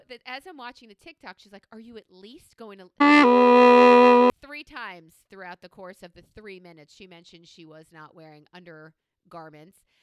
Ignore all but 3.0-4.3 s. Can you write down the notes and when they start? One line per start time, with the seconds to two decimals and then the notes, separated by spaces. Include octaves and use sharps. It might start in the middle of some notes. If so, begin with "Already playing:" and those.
Already playing: D4
3.24 B3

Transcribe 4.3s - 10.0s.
three times throughout the course of the three minutes? She mentioned she was not wearing undergarments